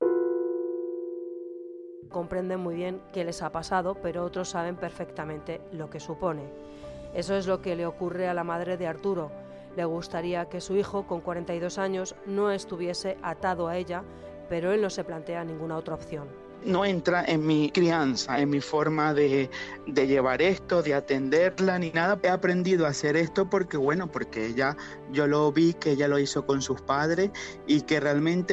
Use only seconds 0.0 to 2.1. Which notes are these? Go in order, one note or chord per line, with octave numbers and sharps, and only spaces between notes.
F4 F#4 A4 B4